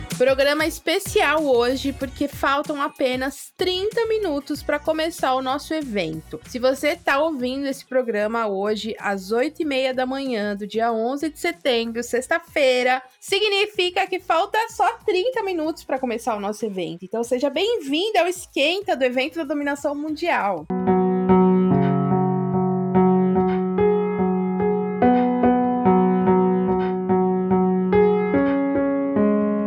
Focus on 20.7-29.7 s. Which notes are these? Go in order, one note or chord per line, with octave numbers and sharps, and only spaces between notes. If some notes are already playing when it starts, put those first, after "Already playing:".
Already playing: F#3 B3
F#3
F#3
C#3
F#3
F#3
F#3
F#3
G#4
F#3
G#4
B3
B3
F#3
F#3
F#3
F#3
F#3
G#4
C#4
C#4
G#3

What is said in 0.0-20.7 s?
Programa especial hoje, porque faltam apenas 30 minutos para começar o nosso evento. Se você está ouvindo esse programa hoje, às 8 e meia da manhã do dia 11 de setembro, sexta-feira, significa que falta só 30 minutos para começar o nosso evento. Então seja bem-vinda ao esquenta do evento da dominação mundial.